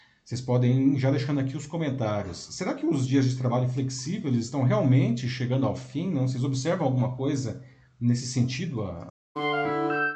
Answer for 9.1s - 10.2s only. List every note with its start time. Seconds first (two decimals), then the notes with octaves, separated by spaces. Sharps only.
9.36 D3 C6
9.52 F5
9.65 E4 E6
9.90 E6 G6